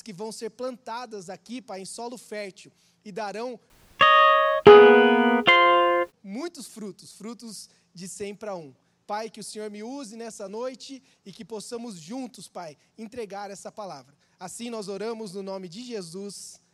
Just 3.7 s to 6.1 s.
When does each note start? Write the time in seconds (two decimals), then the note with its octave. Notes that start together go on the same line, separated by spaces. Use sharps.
4.01 C#5 D#5
4.67 A#3 B3 G#4 B4
5.47 F4 C5 C6